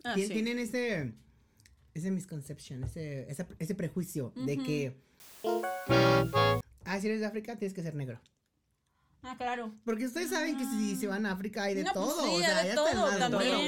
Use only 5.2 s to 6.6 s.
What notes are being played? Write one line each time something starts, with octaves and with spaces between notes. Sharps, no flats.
A3 F4 A#4
C#5 F#5
B1 E3 G3 C#4 F6
A1 B3 G#4 C#5 C#6